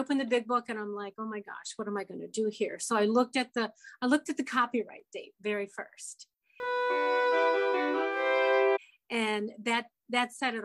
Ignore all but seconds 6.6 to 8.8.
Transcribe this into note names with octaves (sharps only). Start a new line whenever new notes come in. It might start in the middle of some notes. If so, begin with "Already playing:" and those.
Already playing: B4
D4 F#4
E4 G4
E4 G4
D4 F#4
E4 G4
C5